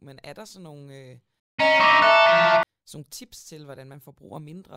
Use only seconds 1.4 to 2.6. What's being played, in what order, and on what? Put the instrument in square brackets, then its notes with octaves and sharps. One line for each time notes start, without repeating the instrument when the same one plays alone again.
[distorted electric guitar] C#4 [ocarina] D#5 [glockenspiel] A#5
[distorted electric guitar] D#4 E4 [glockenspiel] C#6 D6 F7
[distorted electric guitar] A4 [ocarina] E5 [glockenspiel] F#6
[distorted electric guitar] F4 A5 [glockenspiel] B6